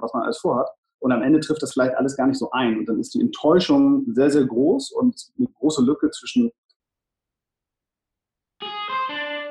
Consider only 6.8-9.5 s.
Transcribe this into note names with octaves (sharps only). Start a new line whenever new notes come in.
G#4
C5
D4